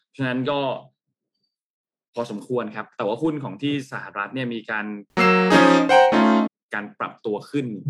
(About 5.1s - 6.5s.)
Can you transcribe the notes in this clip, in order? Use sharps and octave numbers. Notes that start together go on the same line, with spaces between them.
F#3 A#3 E6 C7 E7
F3 C#4 D#4 G#4
C5 F#5 G5 A#5
A3 C#4 D#4 F4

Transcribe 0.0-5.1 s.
ฉะนั้นก็พอสมควรครับ แต่ว่าหุ้นของที่สหรัฐเนี่ยมีการ